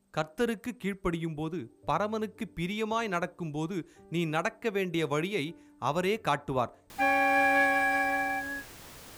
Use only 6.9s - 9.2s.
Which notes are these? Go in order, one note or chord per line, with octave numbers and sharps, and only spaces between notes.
C#4 G5 G#6